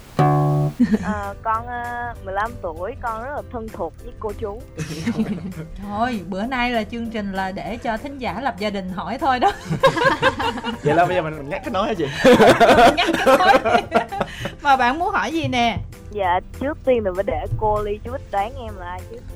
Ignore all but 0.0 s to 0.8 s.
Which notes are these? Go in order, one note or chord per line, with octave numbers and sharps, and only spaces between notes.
D2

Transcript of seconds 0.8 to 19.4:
à, Con uh, 15 tuổi Con rất là thân thuộc với cô chú. Thôi bữa nay là chương trình là để cho thính giả lập gia đình hỏi thôi đó. Vậy là bây giờ mình, nhắc cái nói hả chị? Nhắc cái nói. Mà bạn muốn hỏi gì nè? Dạ trước tiên là phải để cô Ly chú đoán em là ai chứ.